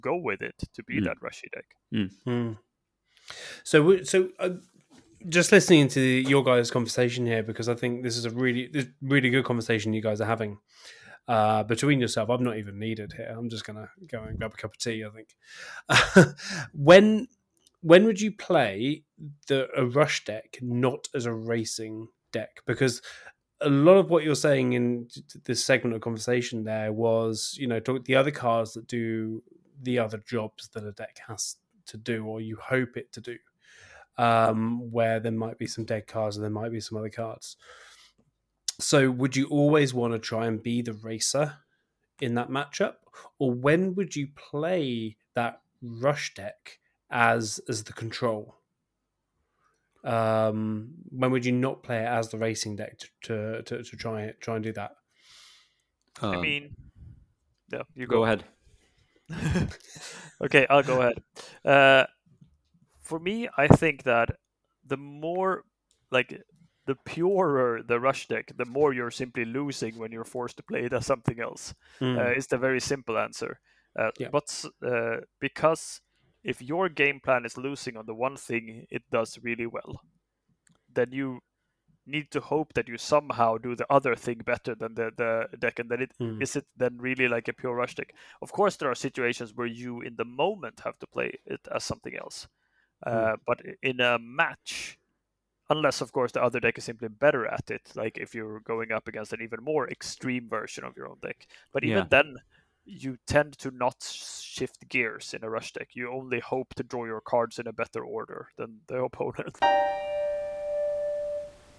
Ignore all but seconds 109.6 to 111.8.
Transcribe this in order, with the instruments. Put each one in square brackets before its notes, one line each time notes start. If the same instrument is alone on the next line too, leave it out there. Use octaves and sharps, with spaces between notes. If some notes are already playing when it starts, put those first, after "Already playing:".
[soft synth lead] D5 [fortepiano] G5 A#5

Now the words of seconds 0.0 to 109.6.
go with it to be Mm. that rushy deck. Hmm. So, so uh, just listening to your guys' conversation here because I think this is a really, this really good conversation you guys are having uh, between yourself. I'm not even needed here. I'm just gonna go and grab a cup of tea. I think. when when would you play the a rush deck not as a racing deck? Because a lot of what you're saying in this segment of conversation there was, you know, talk the other cards that do the other jobs that a deck has to do, or you hope it to do. Um, where there might be some dead cards and there might be some other cards. So, would you always want to try and be the racer in that matchup, or when would you play that rush deck as as the control? Um, when would you not play it as the racing deck to to, to, to try it try and do that? I Um, mean, yeah, you go go. ahead. okay, I'll go ahead. Uh, for me, I think that the more, like, the purer the rush deck, the more you're simply losing when you're forced to play it as something else. Mm. Uh, is the very simple answer. Uh, Yeah. But uh, because if your game plan is losing on the one thing it does really well, then you need to hope that you somehow do the other thing better than the, the deck, and then it Mm. is it then really like a pure rush deck? Of course, there are situations where you, in the moment, have to play it as something else. Uh, But in a match, unless of course the other deck is simply better at it, like if you're going up against an even more extreme version of your own deck. But even Yeah. then, you tend to not shift gears in a rush deck. You only hope to draw your cards in a better order than the opponent.